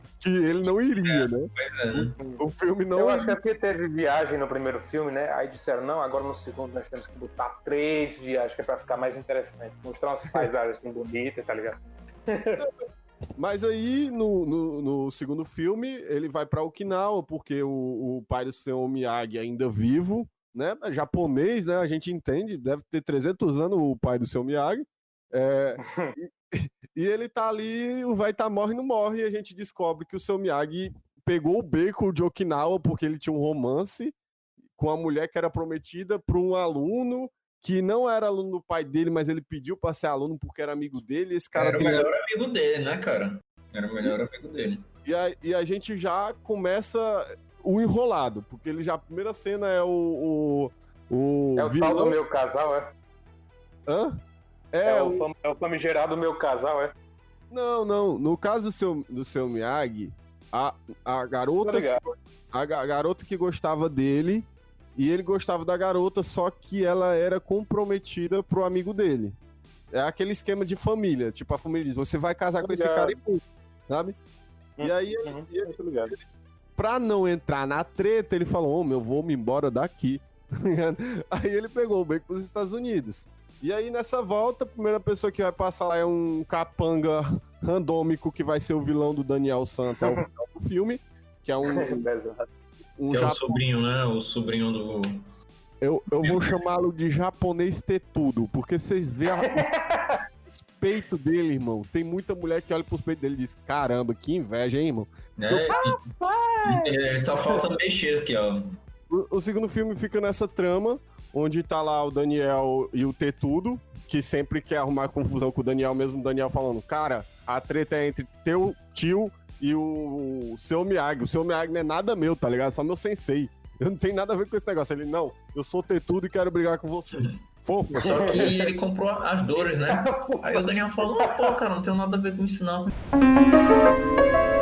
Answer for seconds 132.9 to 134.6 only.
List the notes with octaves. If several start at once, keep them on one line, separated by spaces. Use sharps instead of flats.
C#4
C4
C#4
D#4
A4
C5
C#5
E5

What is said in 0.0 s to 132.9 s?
que ele não iria, né? Pois é, né? O filme não Eu acho que é porque teve viagem no primeiro filme, né? Aí disseram, não, agora no segundo nós temos que botar três viagens, que é pra ficar mais interessante. Mostrar umas paisagens assim bonitas, tá ligado? Mas aí, no, no, no segundo filme, ele vai pra Okinawa, porque o, o pai do seu Miyagi ainda vivo, né? É Japonês, né? A gente entende, deve ter 300 anos o pai do seu Miyagi. É, e, e ele tá ali, o vai tá morre, não morre, e a gente descobre que o seu Miyagi pegou o beco de Okinawa porque ele tinha um romance com a mulher que era prometida para um aluno que não era aluno do pai dele, mas ele pediu para ser aluno porque era amigo dele. Esse cara Era o melhor amigo dele, né, cara? Era o melhor amigo dele. E a, e a gente já começa o enrolado, porque ele já a primeira cena é o. O, o É o vilão- tal do meu casal, é? Hã? É, É, o, fam... é o famigerado meu casal, é? Não, não. No caso do seu, do seu Miyagi, a, a garota. ligado. A, a garota que gostava dele e ele gostava da garota, só que ela era comprometida pro amigo dele. É aquele esquema de família. Tipo, a família diz: você vai casar com esse cara e ponto, sabe? E aí, Uhum, ele- tô ligado. pra não entrar na treta, ele falou: Homem, eu vou me embora daqui. aí ele pegou o beco pros Estados Unidos. E aí, nessa volta, a primeira pessoa que vai passar lá é um capanga randômico que vai ser o vilão do Daniel Santa ao final do filme, que é um, Que é o sobrinho, né? O sobrinho do. Eu, eu vou chamá-lo de japonês tetudo, porque vocês veem a- os peitos dele, irmão. Tem muita mulher que olha pros peitos dele e diz: Caramba, que inveja, hein, irmão? Né? E- e- só falta mexer aqui, ó. O, o segundo filme fica nessa trama, onde tá lá o Daniel e o Tetudo, que sempre quer arrumar confusão com o Daniel, mesmo o Daniel falando: Cara, a treta é entre teu tio e o, seu Miyagi. O seu Miyagi não é nada meu, tá ligado? Só meu sensei. Eu não tenho nada a ver com esse negócio. Ele, não, eu sou Tetudo e quero brigar com você. Fofo, Só que ele comprou as dores, né? Aí o Daniel falou, pô, cara, não tem nada a ver com isso não, com